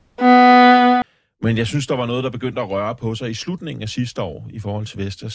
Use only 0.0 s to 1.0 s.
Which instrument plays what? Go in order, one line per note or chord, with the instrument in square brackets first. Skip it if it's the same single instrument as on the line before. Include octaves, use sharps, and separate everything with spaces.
[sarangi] B3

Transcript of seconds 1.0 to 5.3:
men jeg synes, der var noget, der begyndte at røre på sig i slutningen af sidste år i forhold til Vestas.